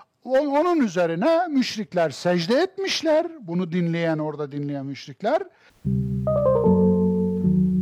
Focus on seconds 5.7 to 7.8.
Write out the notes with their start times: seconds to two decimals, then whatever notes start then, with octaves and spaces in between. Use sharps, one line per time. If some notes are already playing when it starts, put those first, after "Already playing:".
5.85 D2 C3 G3
6.27 D#5
6.36 D5
6.46 C5
6.55 A#4
6.64 F#2 F#3 A#3 A4
7.44 D#2 D#3 F#3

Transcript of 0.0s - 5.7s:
onun üzerine müşrikler secde etmişler. Bunu dinleyen, orada dinleyen müşrikler.